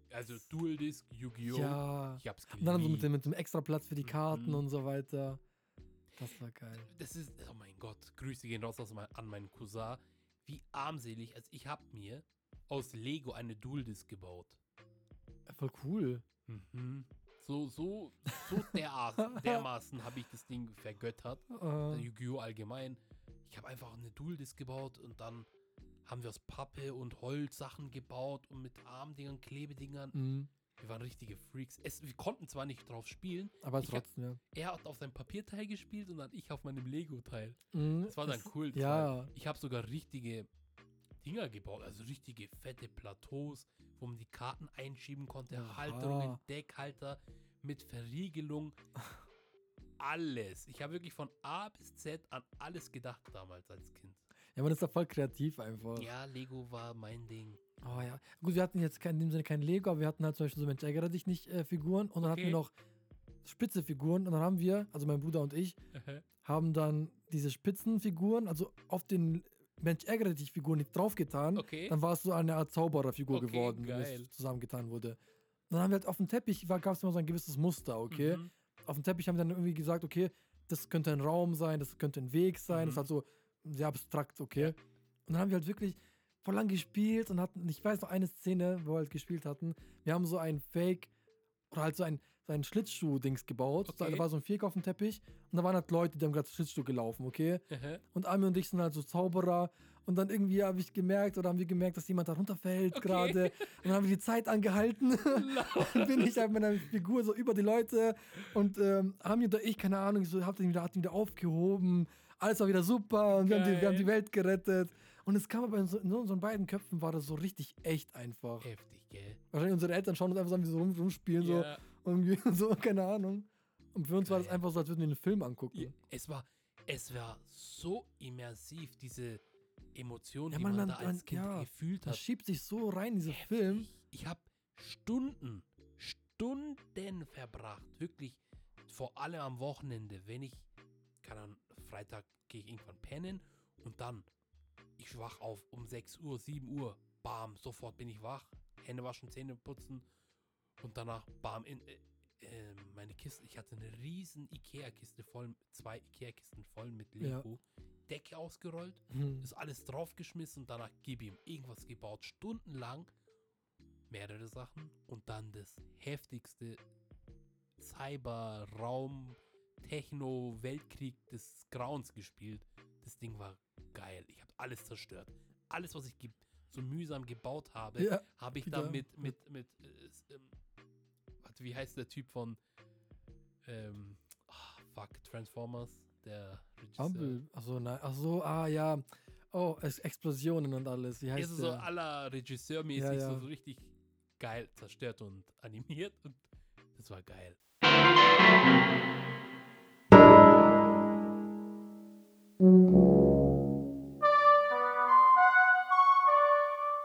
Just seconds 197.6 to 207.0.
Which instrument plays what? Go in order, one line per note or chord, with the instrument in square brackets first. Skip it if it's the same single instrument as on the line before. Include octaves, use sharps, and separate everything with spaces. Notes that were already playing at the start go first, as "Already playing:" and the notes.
[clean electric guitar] D2 E3 A#4 C5 F#5
F4
B4 D5 F#5 C6
F#3 G3 A3 B3
C3 A#3
[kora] G#3 D4 E4 A#4
[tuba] F#3
C#2
[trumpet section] D5
B3
C6
F#5
C#6
D5